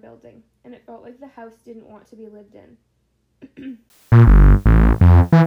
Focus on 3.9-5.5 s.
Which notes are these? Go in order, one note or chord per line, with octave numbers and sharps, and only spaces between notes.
A#2
G1
A1
F2
E3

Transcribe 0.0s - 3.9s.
building, and it felt like the house didn't want to be lived in.